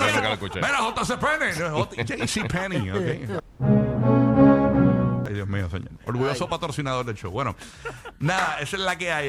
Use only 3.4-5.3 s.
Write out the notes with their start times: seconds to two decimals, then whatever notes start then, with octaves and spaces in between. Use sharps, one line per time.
3.60 C#2 B2 G#3
3.99 B2 A3 C#4
4.35 C#2 C#3 G#3 C#4
4.72 C#2 B2 F#3 C#4